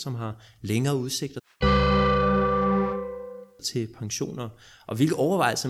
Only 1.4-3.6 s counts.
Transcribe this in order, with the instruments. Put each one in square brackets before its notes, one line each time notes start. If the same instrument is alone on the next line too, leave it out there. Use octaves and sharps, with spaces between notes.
[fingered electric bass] C#2 [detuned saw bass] G3 [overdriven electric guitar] B4 C5 [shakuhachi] D6